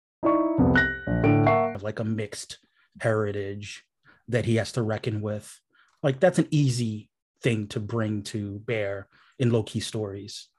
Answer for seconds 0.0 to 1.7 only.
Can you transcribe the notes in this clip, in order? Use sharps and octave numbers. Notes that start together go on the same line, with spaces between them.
D#4 E4 D5 C#6
C2 F2 B3
F#6 A#6
A#1
A2 D3 D7
A#3 E5 F#5 A5 C#6 C7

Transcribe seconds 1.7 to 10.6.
of like a mixed heritage that he has to reckon with, like that's an easy thing to bring to bear in Loki stories